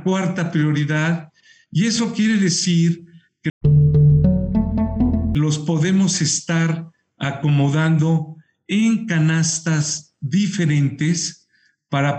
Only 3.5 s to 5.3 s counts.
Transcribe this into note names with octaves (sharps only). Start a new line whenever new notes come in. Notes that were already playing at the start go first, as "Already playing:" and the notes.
E1 D3
D3
E1
F#3
E1 A3
A3
E1 B3
A3